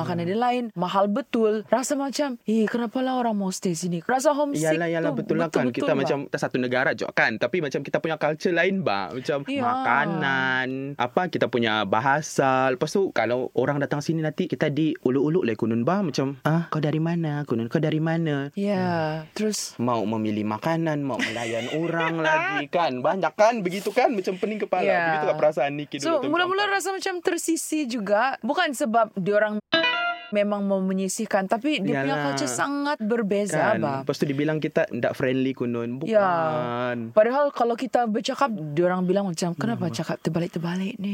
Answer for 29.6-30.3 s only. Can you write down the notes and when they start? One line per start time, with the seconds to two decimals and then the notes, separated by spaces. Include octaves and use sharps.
29.74 E4
29.83 B4
29.93 F5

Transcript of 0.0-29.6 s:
makanan dia lain, mahal betul. Rasa macam, eh kenapa lah orang mau stay sini? Rasa homesick Yalah yalah tu betul lah kan kita lah. macam kita satu negara je kan tapi macam kita punya culture lain bah macam Ya. makanan apa kita punya bahasa lepas tu kalau orang datang sini nanti kita di ulu-ulu lah kunun bah macam ah kau dari mana kunun kau dari mana Ya, terus mau memilih makanan, mau melayan orang lagi kan. Banyak kan begitu kan macam pening kepala. Ya. Begitu tak perasaan Niki dulu So mula-mula rasa macam tersisi juga Bukan Bukan sebab diorang